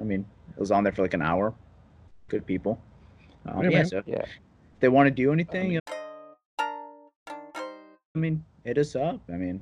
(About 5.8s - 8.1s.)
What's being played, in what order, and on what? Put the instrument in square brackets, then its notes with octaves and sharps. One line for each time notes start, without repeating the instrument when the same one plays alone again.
[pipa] D3 C5 D#5
D4 A#4 A5 A#5
D#3 D4
G3 D#4 G#4 C5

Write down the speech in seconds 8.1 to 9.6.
mean, hit us up. I mean,